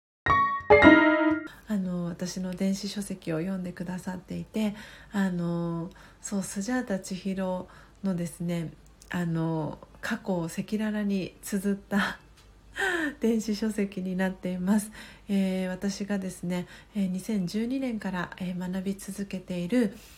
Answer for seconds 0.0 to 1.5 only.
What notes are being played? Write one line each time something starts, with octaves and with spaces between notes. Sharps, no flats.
C#6 A#6
G#4 D5 C7
D#4 E4 F6 A#6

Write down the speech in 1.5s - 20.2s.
あの私の電子書籍を読んでくださっていてあのそうスジャータ千尋のですねあの過去を赤裸々に綴った電子書籍になっています、えー、私がですね、えー、2012年から、えー、学び続けている、